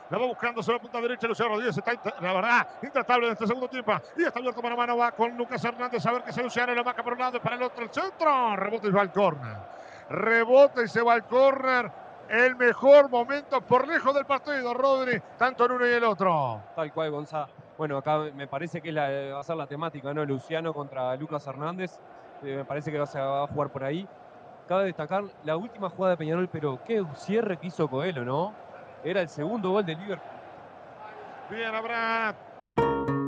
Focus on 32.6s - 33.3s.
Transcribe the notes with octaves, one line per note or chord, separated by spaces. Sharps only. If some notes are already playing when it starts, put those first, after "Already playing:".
C#2 C#3 A#4
C#3